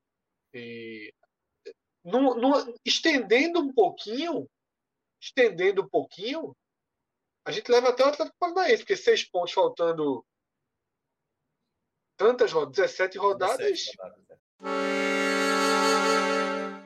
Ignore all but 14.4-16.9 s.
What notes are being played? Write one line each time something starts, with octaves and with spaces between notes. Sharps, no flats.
G3 C#4 A4